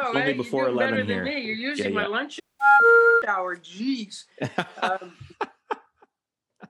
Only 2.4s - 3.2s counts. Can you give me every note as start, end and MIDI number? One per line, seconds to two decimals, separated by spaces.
2.62 2.80 80
2.62 3.18 89
2.82 3.17 70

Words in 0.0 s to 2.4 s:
It's only before You're eleven better here. Than me. You're using yeah, yeah. my lunch